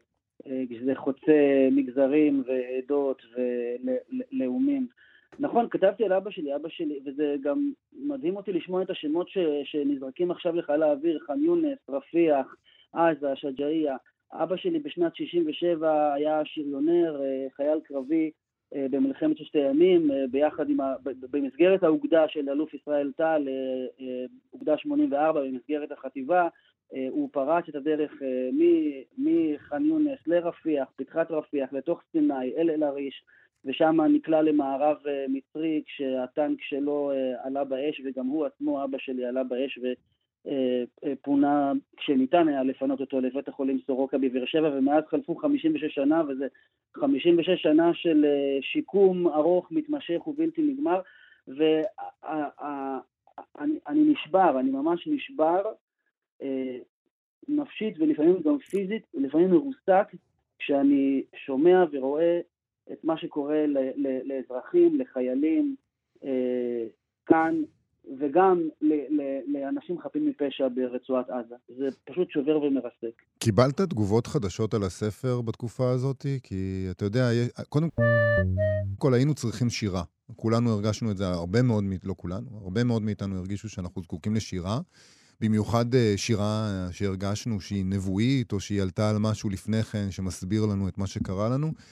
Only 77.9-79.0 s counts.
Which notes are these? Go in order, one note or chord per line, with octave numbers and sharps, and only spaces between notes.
A#2 D5
A2
F#2
G2 D#5